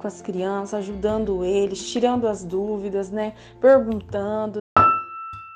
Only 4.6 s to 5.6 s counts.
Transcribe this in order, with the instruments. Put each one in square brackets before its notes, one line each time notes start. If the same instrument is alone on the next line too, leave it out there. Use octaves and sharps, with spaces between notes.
[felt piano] E6